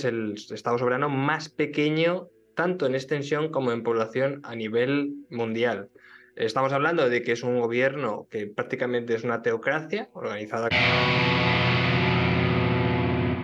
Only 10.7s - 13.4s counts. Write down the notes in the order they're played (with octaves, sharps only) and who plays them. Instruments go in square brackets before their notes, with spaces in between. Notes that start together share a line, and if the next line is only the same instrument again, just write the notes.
[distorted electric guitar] F2 B2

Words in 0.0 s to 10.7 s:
el estado soberano más pequeño tanto en extensión como en población a nivel mundial. Estamos hablando de que es un gobierno que prácticamente es una teocracia, organizada